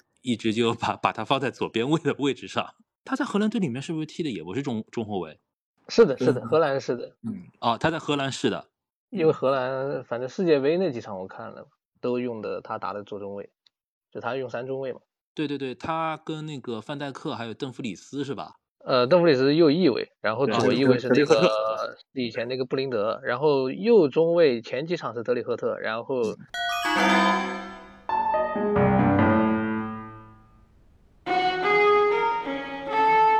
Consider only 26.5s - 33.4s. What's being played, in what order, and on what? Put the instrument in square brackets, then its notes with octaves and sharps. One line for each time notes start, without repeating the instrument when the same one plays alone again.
[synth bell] F5 F#6
D6 D#6 D#7
D#4 F4 C#6 G#6 F#7
G3 C4 E4 B4 E5 F#5
F#4 G5 G#6
[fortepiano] A5
D#5
G#3
C2
G2
A2
[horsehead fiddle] F#4
G#4
A#4
C#4
A4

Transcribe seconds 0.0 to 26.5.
一直就把把他放在左边位的位置上。他在荷兰队里面是不是踢的也不是中中后卫？是的，是的，荷兰是的。嗯，哦，他在荷兰是的，因为荷兰反正世界杯那几场我看了，都用的他打的左中卫，就他用三中卫嘛。对对对，他跟那个范戴克还有邓弗里斯是吧？呃，邓弗里斯右翼位，然后左翼位是那个以前那个布林德，然后右中卫前几场是德里赫特，然后